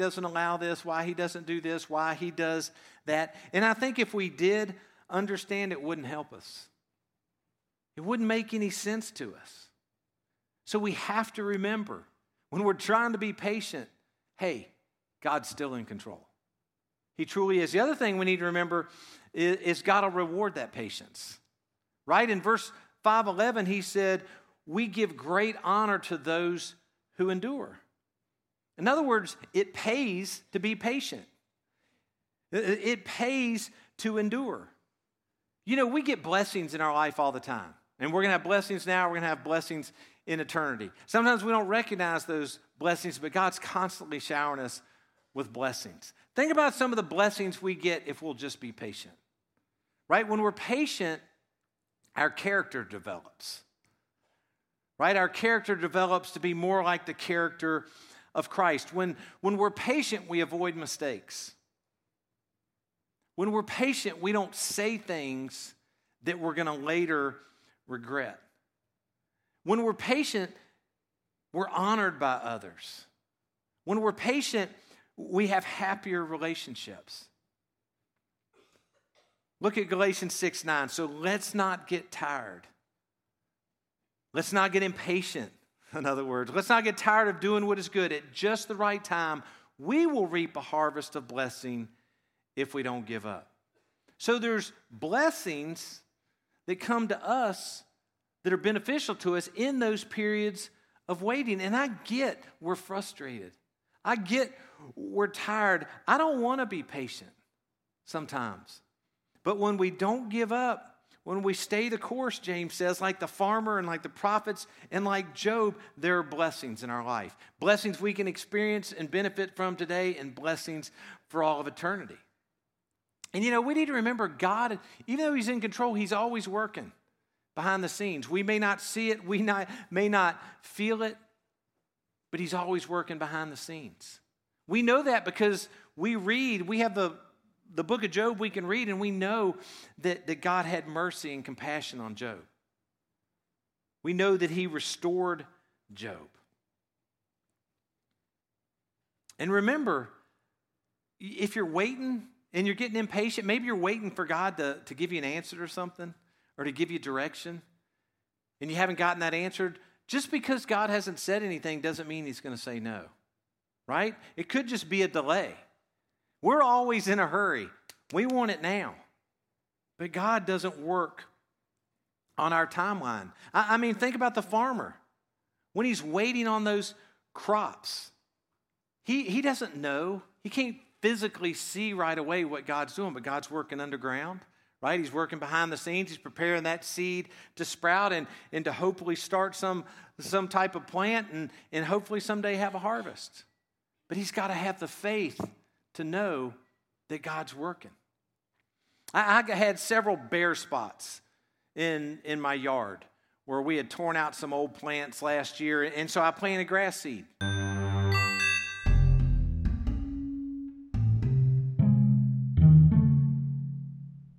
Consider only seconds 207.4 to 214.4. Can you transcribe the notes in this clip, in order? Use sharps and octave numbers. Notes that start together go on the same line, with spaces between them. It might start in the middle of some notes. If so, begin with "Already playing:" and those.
G2 G6
D6 B6
G6 G#6 E7
F1
E2
A#3
C#4
A1
C3
C3 G#3
E2 D#3
C#3 F3 A3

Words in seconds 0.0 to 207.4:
doesn't allow this, why he doesn't do this, why he does that. And I think if we did understand, it wouldn't help us. It wouldn't make any sense to us. So we have to remember when we're trying to be patient, hey, God's still in control. He truly is. The other thing we need to remember is, God will reward that patience. Right? In verse 511, he said, We give great honor to those who endure. In other words, it pays to be patient, it pays to endure. You know, we get blessings in our life all the time. And we're going to have blessings now, we're going to have blessings in eternity. Sometimes we don't recognize those blessings, but God's constantly showering us with blessings. Think about some of the blessings we get if we'll just be patient. Right? When we're patient, our character develops. Right? Our character develops to be more like the character of Christ. When, when we're patient, we avoid mistakes. When we're patient, we don't say things that we're going to later regret. When we're patient, we're honored by others. When we're patient, we have happier relationships. Look at Galatians 6 9. So let's not get tired. Let's not get impatient, in other words. Let's not get tired of doing what is good. At just the right time, we will reap a harvest of blessing if we don't give up. So there's blessings that come to us that are beneficial to us in those periods of waiting. And I get we're frustrated. I get we're tired. I don't want to be patient sometimes. But when we don't give up, when we stay the course, James says, like the farmer and like the prophets and like Job, there are blessings in our life. Blessings we can experience and benefit from today, and blessings for all of eternity. And you know, we need to remember God, even though He's in control, He's always working behind the scenes. We may not see it, we not, may not feel it, but He's always working behind the scenes. We know that because we read, we have the, the book of Job we can read, and we know that, that God had mercy and compassion on Job. We know that He restored Job. And remember, if you're waiting and you're getting impatient, maybe you're waiting for God to, to give you an answer or something, or to give you direction, and you haven't gotten that answered, just because God hasn't said anything doesn't mean he's going to say no, right? It could just be a delay. We're always in a hurry, we want it now. But God doesn't work on our timeline. I, I mean, think about the farmer. When he's waiting on those crops, he, he doesn't know. He can't physically see right away what God's doing, but God's working underground right? He's working behind the scenes. He's preparing that seed to sprout and, and to hopefully start some, some type of plant and, and hopefully someday have a harvest. But he's got to have the faith to know that God's working. I, I had several bare spots in, in my yard where we had torn out some old plants last year. And so I planted grass seed,